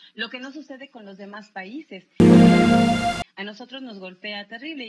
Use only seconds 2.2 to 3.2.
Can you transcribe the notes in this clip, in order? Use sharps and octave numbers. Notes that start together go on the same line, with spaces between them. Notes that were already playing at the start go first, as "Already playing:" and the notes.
Already playing: G#2 F3 A#3
F5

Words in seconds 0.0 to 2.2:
Lo que no sucede con los demás países.